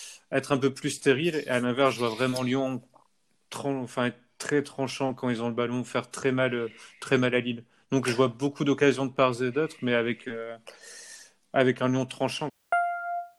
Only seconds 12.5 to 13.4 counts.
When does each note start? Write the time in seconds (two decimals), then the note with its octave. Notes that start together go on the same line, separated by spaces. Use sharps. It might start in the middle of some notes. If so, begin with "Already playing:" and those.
12.72 F5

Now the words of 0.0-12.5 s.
être un peu plus stérile. Et à l'inverse, je vois vraiment Lyon, enfin très tranchant quand ils ont le ballon, faire très mal, euh, très mal à Lille. Donc je vois beaucoup d'occasions de part et d'autre, mais avec, euh, avec un lion tranchant.